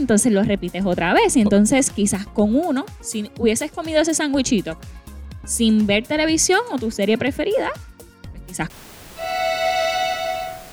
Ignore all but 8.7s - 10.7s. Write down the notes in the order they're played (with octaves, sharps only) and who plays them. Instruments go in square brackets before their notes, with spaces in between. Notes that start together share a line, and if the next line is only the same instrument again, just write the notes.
[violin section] E5 F#5